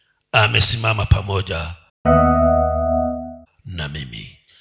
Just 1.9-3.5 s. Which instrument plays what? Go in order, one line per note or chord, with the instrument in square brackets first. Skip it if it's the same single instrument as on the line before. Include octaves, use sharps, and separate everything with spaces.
[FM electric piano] D#2 B3 D#5 E5 F#5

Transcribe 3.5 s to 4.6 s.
na mimi.